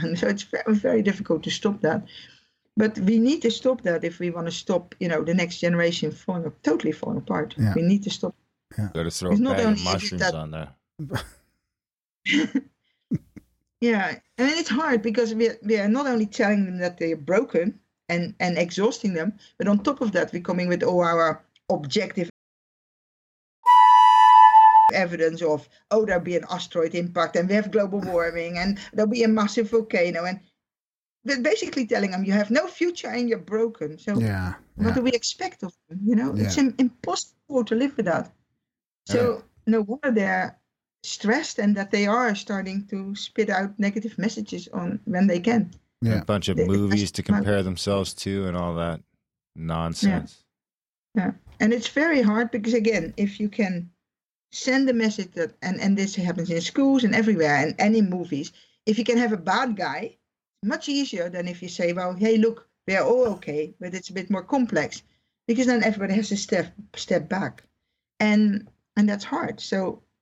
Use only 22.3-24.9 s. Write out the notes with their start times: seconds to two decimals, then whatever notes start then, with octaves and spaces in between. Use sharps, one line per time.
23.66 A5 B5